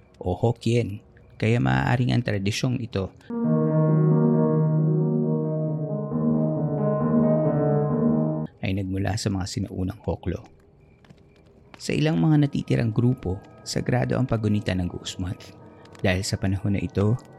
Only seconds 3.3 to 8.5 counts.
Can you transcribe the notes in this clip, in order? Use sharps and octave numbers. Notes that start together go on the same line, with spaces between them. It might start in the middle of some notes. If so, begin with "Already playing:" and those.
Already playing: A#3
D#3
D#3
F#3
A#3
D#3
D#3
F#3
A#3
D#3
D#4
D3
G#3
D#2
D#4
D3
G#3
D#2
D#4
D3
G#3
D#2
D#4